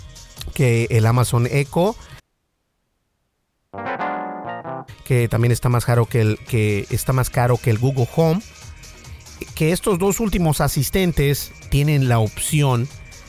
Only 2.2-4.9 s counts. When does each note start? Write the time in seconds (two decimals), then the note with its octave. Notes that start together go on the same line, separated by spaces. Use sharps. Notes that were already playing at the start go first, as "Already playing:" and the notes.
3.74 G2 A#3
3.85 F#3 C4 F4 A4 B4 C#5
3.99 F3 F#3 G#3 B3 D4 F4
4.45 A#2 F3 A#5
4.64 C3 E3